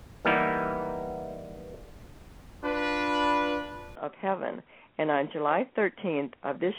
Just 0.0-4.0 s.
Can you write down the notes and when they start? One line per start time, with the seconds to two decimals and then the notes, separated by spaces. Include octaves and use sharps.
0.25 E3 G3 A#3 B3 D#4 E4
2.64 D4 F4 B4